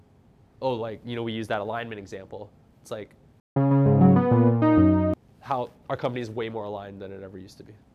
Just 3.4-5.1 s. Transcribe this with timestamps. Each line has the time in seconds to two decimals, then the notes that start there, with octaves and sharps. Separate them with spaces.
3.56 C#3
3.71 C#3
3.86 G#2
4.01 F#3
4.16 B3
4.31 A#2
4.47 A#2
4.62 D#4
4.77 F#2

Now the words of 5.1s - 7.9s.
how our company is way more aligned than it ever used to be